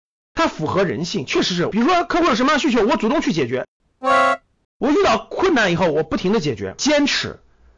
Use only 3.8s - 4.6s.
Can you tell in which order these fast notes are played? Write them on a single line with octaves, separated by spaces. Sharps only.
C4 C#5 F5 E5